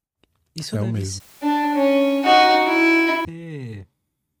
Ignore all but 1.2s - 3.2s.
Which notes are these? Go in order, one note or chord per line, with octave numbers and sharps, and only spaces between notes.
D4
C#4
D#4 F#4
E4